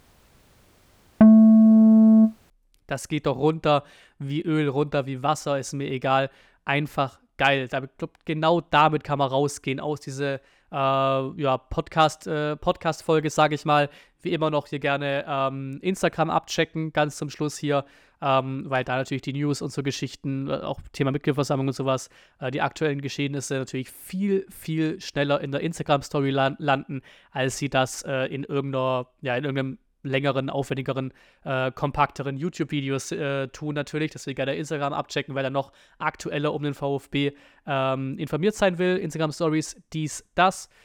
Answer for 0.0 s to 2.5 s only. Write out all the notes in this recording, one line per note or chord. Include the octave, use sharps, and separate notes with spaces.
A3